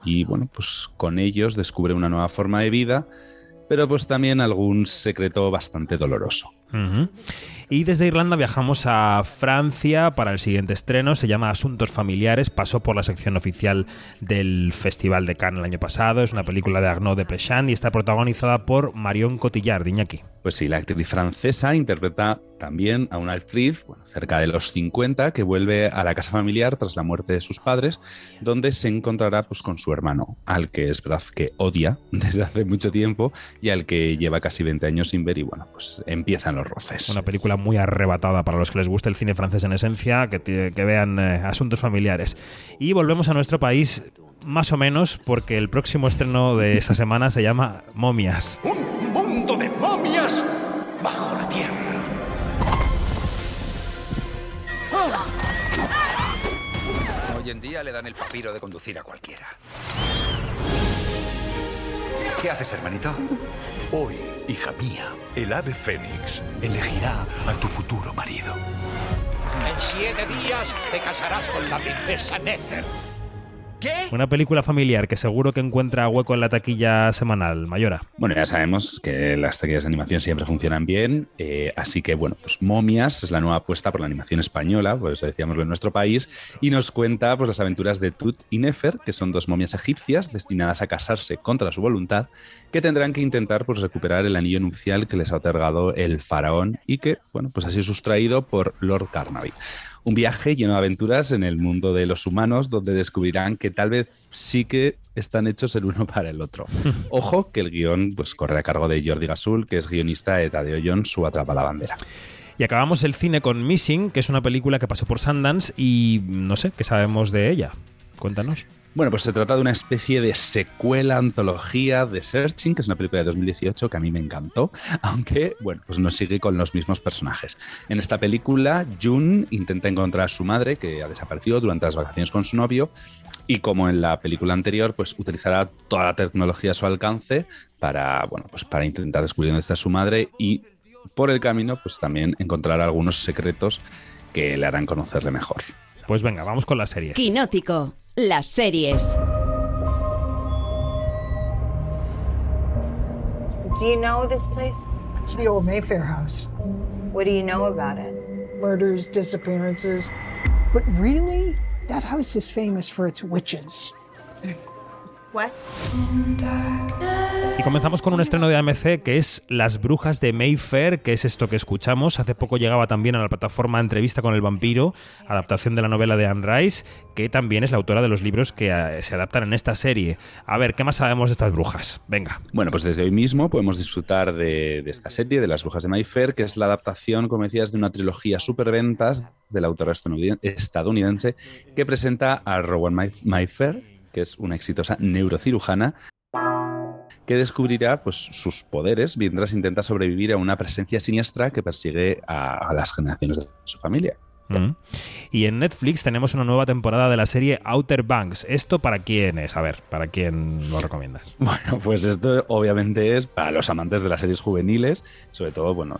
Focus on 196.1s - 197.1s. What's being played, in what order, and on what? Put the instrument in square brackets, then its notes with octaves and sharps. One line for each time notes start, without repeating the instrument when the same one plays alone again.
[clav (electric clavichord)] B2 E4 D#5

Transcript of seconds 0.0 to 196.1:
Y bueno, pues con ellos descubre una nueva forma de vida, pero pues también algún secreto bastante doloroso. Y desde Irlanda viajamos a Francia para el siguiente estreno. Se llama Asuntos Familiares. Pasó por la sección oficial del Festival de Cannes el año pasado. Es una película de Arnaud de Plechan y está protagonizada por Marion Cotillard, Iñaki. Pues sí, la actriz francesa interpreta también a una actriz bueno, cerca de los 50 que vuelve a la casa familiar tras la muerte de sus padres, donde se encontrará pues, con su hermano, al que es verdad que odia desde hace mucho tiempo y al que lleva casi 20 años sin ver y bueno, pues empiezan los roces. Una película muy arrebatada para los que les guste el cine francés en esencia, que, que vean eh, asuntos familiares. Y volvemos a nuestro país, más o menos, porque el próximo estreno de esta semana se llama Momias. Día le dan el papiro de conducir a cualquiera. ¿Qué haces, hermanito? Hoy, hija mía, el ave fénix elegirá a tu futuro marido. En siete días te casarás con la princesa Nether. Una película familiar que seguro que encuentra hueco en la taquilla semanal, Mayora. Bueno, ya sabemos que las taquillas de animación siempre funcionan bien, eh, así que bueno, pues Momias es la nueva apuesta por la animación española, pues decíamoslo en nuestro país, y nos cuenta pues las aventuras de Tut y Nefer, que son dos momias egipcias destinadas a casarse contra su voluntad, que tendrán que intentar pues recuperar el anillo nupcial que les ha otorgado el faraón y que, bueno, pues ha sido sustraído por Lord Carnaby. Un viaje lleno de aventuras en el mundo de los humanos, donde descubrirán que tal vez sí que están hechos el uno para el otro. Ojo que el guion pues, corre a cargo de Jordi Gasul, que es guionista de Tadeo Jones, su Atrapa la Bandera. Y acabamos el cine con Missing, que es una película que pasó por Sundance y no sé, ¿qué sabemos de ella? Cuéntanos. Bueno, pues se trata de una especie de secuela, antología de Searching, que es una película de 2018 que a mí me encantó, aunque, bueno, pues no sigue con los mismos personajes. En esta película, June intenta encontrar a su madre, que ha desaparecido durante las vacaciones con su novio, y como en la película anterior, pues utilizará toda la tecnología a su alcance para, bueno, pues para intentar descubrir dónde está su madre y por el camino, pues también encontrar algunos secretos que le harán conocerle mejor. Pues venga, vamos con las series. Quinótico, las series. Do you know this place? It's the old Mayfair house. What do you know about it? Murders, disappearances. But really, that house is famous for its witches. What? Y comenzamos con un estreno de AMC que es Las Brujas de Mayfair, que es esto que escuchamos. Hace poco llegaba también a la plataforma Entrevista con el Vampiro, adaptación de la novela de Anne Rice, que también es la autora de los libros que eh, se adaptan en esta serie. A ver, ¿qué más sabemos de estas brujas? Venga. Bueno, pues desde hoy mismo podemos disfrutar de, de esta serie, de Las Brujas de Mayfair, que es la adaptación, como decías, de una trilogía superventas de la autora estadounid- estadounidense que presenta a Rowan Mayf- Mayfair, que es una exitosa neurocirujana